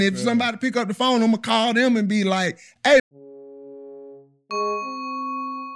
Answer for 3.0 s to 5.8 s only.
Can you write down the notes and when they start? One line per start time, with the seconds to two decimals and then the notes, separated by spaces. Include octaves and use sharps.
3.14 C#3
4.51 G#3 C#6
4.83 C4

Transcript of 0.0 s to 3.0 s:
if somebody pick up the phone, I'm going to call them and be like, hey,